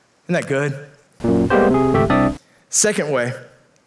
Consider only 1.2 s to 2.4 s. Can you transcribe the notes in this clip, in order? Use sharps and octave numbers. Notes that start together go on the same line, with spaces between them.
F#2 A#2
G3 G#3 A#3 B3 G4 C5
C3 G#4
G#1 C#2 A3 G4 E5
C2 C4 D4 D5 E5 D#6